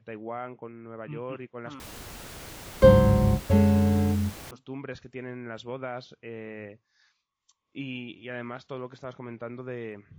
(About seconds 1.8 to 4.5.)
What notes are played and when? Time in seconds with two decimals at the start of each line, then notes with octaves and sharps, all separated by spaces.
2.82 G1 C#2 G#2 F#3 D4 C5
3.49 F#2 D3 G#3 C#5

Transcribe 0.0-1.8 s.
Taiwán con Nueva York y con las Mm.